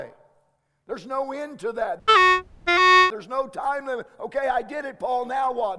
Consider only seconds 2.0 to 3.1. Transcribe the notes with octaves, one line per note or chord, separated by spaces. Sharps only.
A4
F#4
F4
F#4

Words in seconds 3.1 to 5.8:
There's no time limit. Okay, I did it, Paul. Now what?